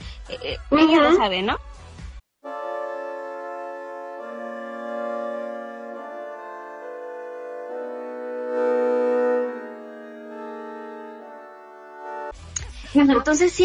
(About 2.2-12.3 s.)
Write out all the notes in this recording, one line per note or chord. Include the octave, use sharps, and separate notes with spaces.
C#4 F4 A4 D5
A#3 C#4 F4 D5
A3 D4 F4 D5
C5
B4
B3 D#4 F#4 A4
A#4
A#3 D#4 G#4
A4
A3 D4 F#4 A4
A#4